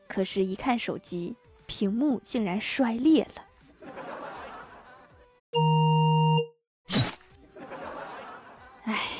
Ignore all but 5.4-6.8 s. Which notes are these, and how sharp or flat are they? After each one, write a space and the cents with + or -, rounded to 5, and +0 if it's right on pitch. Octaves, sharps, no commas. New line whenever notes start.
D#3 +10 A#5 +0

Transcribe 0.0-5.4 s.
可是，一看手机屏幕竟然摔裂了。